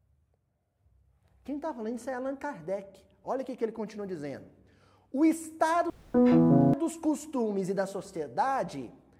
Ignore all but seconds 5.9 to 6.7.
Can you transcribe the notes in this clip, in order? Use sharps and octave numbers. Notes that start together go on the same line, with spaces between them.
B3
E3
C#3